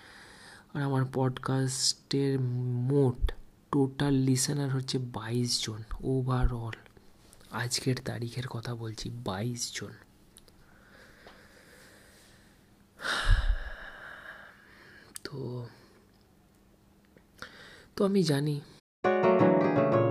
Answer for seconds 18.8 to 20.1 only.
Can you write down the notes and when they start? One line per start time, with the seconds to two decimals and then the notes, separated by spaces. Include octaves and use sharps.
19.04 G#3 F#4 C#5 D5
19.23 F#3 A3 A#3
19.39 D3 E3 F#3 G#3
19.61 G4 G#4
19.76 C#3 A3
19.92 A#2 C#5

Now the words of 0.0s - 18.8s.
আর আমার পডকাস্টের মোট টোটাল লিসেনার হচ্ছে বাইশ জন ওভারঅল আজকের তারিখের কথা বলছি বাইশ জন। তো তো আমি জানি